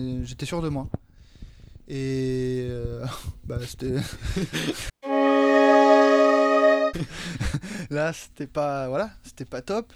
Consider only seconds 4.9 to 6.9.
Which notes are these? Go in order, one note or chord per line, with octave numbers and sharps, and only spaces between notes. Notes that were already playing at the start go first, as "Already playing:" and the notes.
C#4 G#4 D#5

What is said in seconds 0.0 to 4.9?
j'étais sûr de moi. Et euh, bah, c'était.